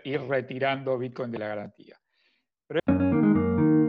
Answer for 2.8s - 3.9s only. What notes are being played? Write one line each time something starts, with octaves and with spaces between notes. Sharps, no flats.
F#2 C#4
C#4
D#3 A#3
G#3
F#2 A#3
D#3